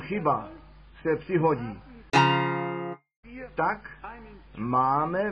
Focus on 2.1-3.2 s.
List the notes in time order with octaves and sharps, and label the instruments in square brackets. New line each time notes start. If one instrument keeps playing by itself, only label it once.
[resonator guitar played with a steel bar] C#3 F3 G#5 A#5